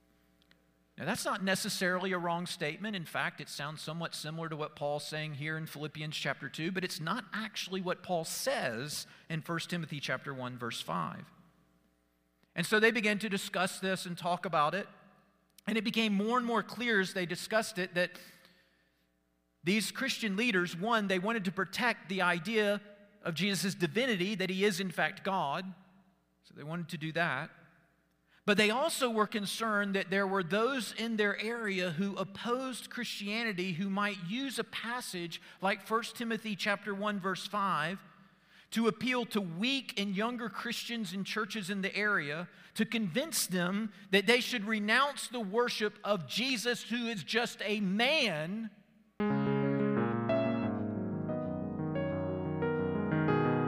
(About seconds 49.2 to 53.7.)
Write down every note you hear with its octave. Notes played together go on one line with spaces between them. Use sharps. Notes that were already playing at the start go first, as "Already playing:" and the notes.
Already playing: G#3
C#3
C#3
C#4
G#3
A#2
A#2
C#4 E5
A#3
G#2
G#2
F#3
D#3
B3 D#5
F#2
G#3
D#3
F#2 C#5
F#2
F#3
D#3
B3 A#4
F#2
G#3
D#3
B2 G#4
B2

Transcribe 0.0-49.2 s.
Now, that's not necessarily a wrong statement. In fact, it sounds somewhat similar to what Paul's saying here in Philippians chapter 2, but it's not actually what Paul says in 1 Timothy chapter 1 verse 5. And so they began to discuss this and talk about it, and it became more and more clear as they discussed it that these Christian leaders, one, they wanted to protect the idea of Jesus' divinity, that he is in fact God. So they wanted to do that. But they also were concerned that there were those in their area who opposed Christianity who might use a passage like 1 Timothy chapter 1 verse 5 to appeal to weak and younger Christians in churches in the area to convince them that they should renounce the worship of Jesus who is just a man